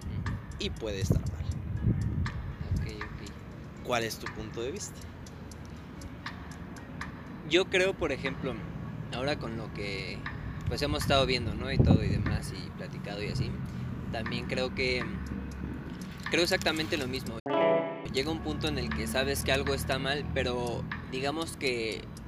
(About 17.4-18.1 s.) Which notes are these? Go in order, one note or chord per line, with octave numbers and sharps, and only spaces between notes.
C#3 E3 G3 D4 E4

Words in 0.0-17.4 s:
y puede estar mal. Ok, ok. ¿Cuál es tu punto de vista? Yo creo, por ejemplo, ahora con lo que pues hemos estado viendo, ¿no? Y todo y demás y platicado y así, también creo que creo exactamente lo mismo.